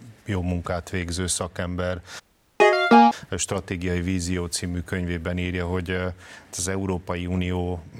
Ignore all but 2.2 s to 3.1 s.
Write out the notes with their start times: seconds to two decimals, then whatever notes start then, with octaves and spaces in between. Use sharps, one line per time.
2.60 F#4 G#4 D#5
2.73 F5
2.91 A#3 F5 G#5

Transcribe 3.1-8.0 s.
stratégiai vízió című könyvében írja, hogy az Európai Unió